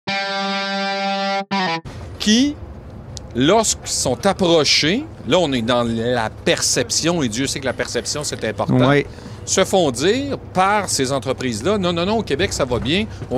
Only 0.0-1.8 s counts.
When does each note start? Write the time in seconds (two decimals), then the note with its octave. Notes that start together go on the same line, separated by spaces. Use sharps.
0.08 G3
1.52 G3
1.60 F#3
1.68 E3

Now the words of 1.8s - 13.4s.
qui, lorsqu'ils sont approchés, là on est dans la perception, et Dieu sait que la perception c'est important, Oui. Se font dire par ces entreprises-là, non, non, non, au Québec, ça va bien, on